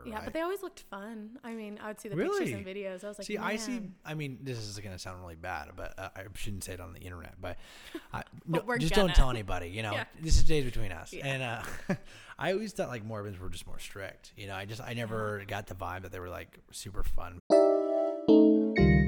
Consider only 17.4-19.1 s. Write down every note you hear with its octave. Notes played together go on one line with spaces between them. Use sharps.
D#4 E4 G4 D5 E5
A3 C#4 D#4
C#2 D#3 G3 F4 A#6 C#7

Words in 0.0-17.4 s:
yeah right? but they always looked fun i mean i would see the Really? pictures and videos i was like see, I see. I mean, this is going to sound really bad, but uh, I shouldn't say it on the internet. But, no, just gonna. don't tell anybody. You know, Yeah. this is days between us. Yeah. And uh, I always thought like Mormons were just more strict. You know, I just I never got the vibe that they were like super fun